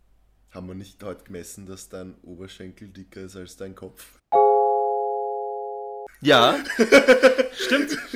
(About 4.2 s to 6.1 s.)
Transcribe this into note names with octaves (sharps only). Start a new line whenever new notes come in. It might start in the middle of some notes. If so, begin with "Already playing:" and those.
G#4 C5 F5 G#5